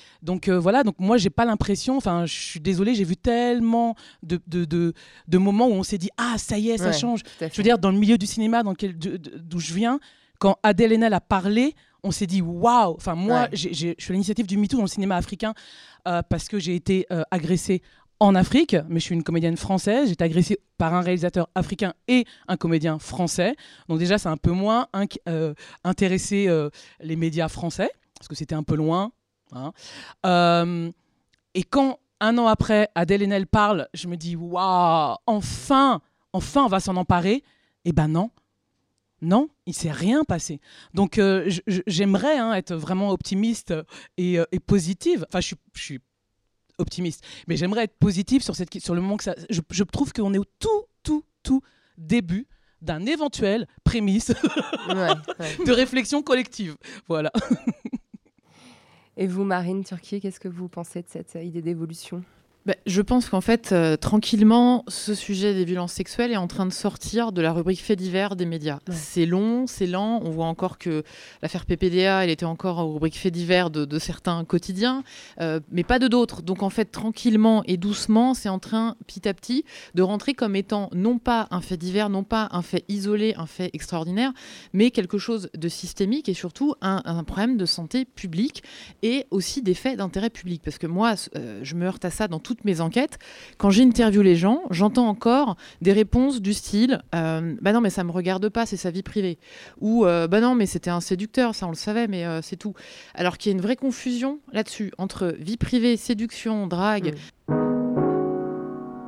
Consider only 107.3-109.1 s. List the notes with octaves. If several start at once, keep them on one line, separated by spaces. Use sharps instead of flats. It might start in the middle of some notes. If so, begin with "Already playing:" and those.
D#3 G#3 B3 D#4
D#3 G#3 C#4 F#4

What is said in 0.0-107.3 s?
Donc euh, voilà, donc moi j'ai pas l'impression, enfin je suis désolée, j'ai vu tellement de, de, moments où on s'est dit ah ça y est, ça Ouais, change. Je veux dire dans le milieu du cinéma dans lequel d'où je viens, quand Adèle Haenel a parlé, on s'est dit waouh. Enfin moi, Ouais. je suis à l'initiative du MeToo dans le cinéma africain euh, parce que j'ai été agressée en Afrique, mais je suis une comédienne française. J'ai été agressée par un réalisateur africain et un comédien français. Donc déjà, c'est un peu moins euh, intéressé euh, les médias français, parce que c'était un peu loin. hein. Euh, et quand, un an après, Adèle Haenel parle, je me dis, waouh, enfin, enfin, on va s'en emparer. Eh ben non. Non, il s'est rien passé. Donc j'aimerais hein, être vraiment optimiste et, positive. Enfin, je suis optimiste, mais j'aimerais être positive sur, cette, sur le moment que ça. Je, je trouve qu'on est au tout, tout, tout début d'un éventuel prémisse Ouais, ouais. de réflexion collective. Voilà. Et vous, Marine Turquier, qu'est-ce que vous pensez de cette idée d'évolution? Ben, je pense qu'en fait, euh, tranquillement, ce sujet des violences sexuelles est en train de sortir de la rubrique faits divers des médias. Ouais. C'est long, c'est lent. On voit encore que l'affaire PPDA, elle était encore en rubrique faits divers de, de certains quotidiens, euh, mais pas de d'autres. Donc en fait, tranquillement et doucement, c'est en train, petit à petit, de rentrer comme étant non pas un fait divers, non pas un fait isolé, un fait extraordinaire, mais quelque chose de systémique et surtout un, un problème de santé publique et aussi des faits d'intérêt public. Parce que moi, euh, je me heurte à ça dans toutes mes enquêtes. Quand j'interviewe les gens, j'entends encore des réponses du style euh, Bah non, mais ça me regarde pas, c'est sa vie privée. Ou euh, Bah non, mais c'était un séducteur, ça on le savait, mais euh, c'est tout. Alors qu'il y a une vraie confusion là-dessus entre vie privée, séduction, drague,